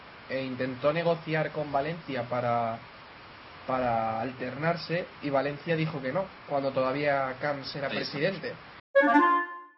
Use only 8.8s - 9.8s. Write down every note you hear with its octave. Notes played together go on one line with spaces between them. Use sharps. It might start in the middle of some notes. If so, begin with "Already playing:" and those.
C#5
D4
A#3
D4
F4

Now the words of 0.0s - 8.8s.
eh, intentó negociar con Valencia para para alternarse y Valencia dijo que no cuando todavía Camps era presidente.